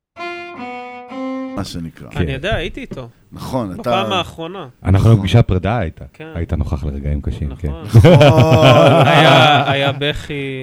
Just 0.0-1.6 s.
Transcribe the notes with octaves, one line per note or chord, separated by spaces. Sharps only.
F4
B3
C4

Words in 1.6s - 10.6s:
מה שנקרא. אני יודע, הייתי איתו. נכון, אתה... בפעם האחרונה. אנחנו בפגישת פרידה הייתה. כן. היית נוכח לרגעים קשים, כן. נכון. היה- היה בכי.